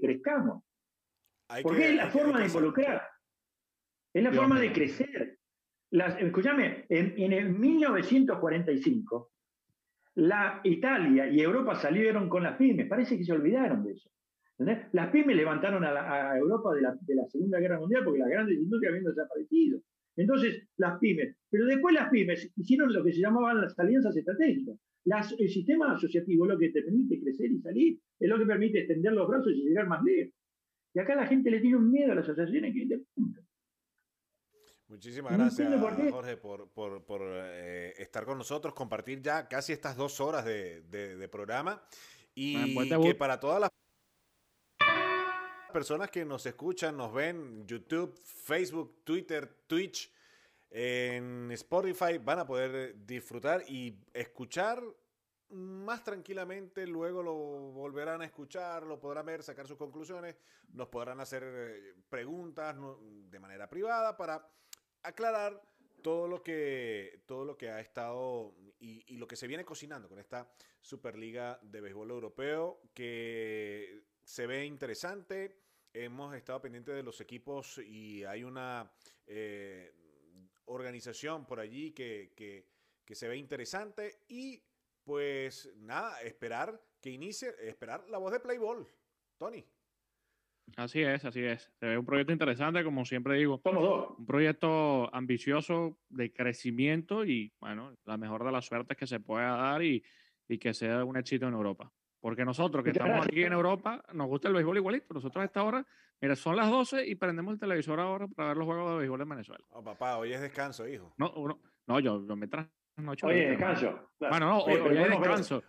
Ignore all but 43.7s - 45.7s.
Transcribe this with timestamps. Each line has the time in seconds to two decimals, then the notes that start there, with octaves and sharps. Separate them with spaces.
44.81 D5
44.88 E4
44.95 F#4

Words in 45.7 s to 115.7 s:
personas que nos escuchan, nos ven, YouTube, Facebook, Twitter, Twitch, en Spotify, van a poder disfrutar y escuchar más tranquilamente, luego lo volverán a escuchar, lo podrán ver, sacar sus conclusiones, nos podrán hacer eh, preguntas de manera privada para aclarar todo lo que todo lo que ha estado y, y lo que se viene cocinando con esta Superliga de Béisbol Europeo que se ve interesante. Hemos estado pendientes de los equipos y hay una eh, organización por allí que, que- se ve interesante y pues nada, esperar que inicie, esperar la voz de Playball. Tony. Así es, así es. Se ve un proyecto interesante, como siempre digo. Somos dos. Un proyecto ambicioso de crecimiento y, bueno, la mejor de las suertes que se pueda dar y, y que sea un éxito en Europa. Porque nosotros que estamos aquí en Europa nos gusta el béisbol igualito. Nosotros a esta hora, mira, son las 12 y prendemos el televisor ahora para ver los juegos de béisbol en Venezuela. Oh, papá, hoy es descanso, hijo. No, uno- no yo, yo me Oye, descanso. Bueno, no, hoy, hoy hay descanso.